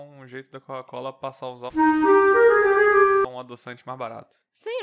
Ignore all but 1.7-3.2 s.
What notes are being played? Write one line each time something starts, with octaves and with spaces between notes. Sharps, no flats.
D#4
G4
A#4
G#4
G4
G#4
G4